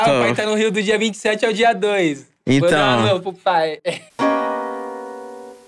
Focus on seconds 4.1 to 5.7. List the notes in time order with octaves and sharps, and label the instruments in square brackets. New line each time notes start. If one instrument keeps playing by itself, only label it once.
[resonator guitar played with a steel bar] A#3 B3 C#4 G4 D#5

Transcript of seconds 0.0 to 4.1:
então. O pai tá no Rio do dia 27 ao dia 2. Vou dar um Então, alô pro pai.